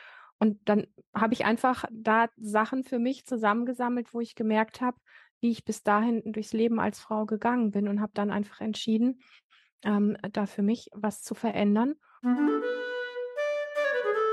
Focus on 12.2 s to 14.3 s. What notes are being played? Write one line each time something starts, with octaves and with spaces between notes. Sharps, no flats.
B3
D4
A4
B4
D5
D5
C#5
B4
G#4
A4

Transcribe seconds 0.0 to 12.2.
und dann habe ich einfach da Sachen für mich zusammengesammelt, wo ich gemerkt habe, wie ich bis dahin durchs Leben als Frau gegangen bin und habe dann einfach entschieden, ähm, da für mich was zu verändern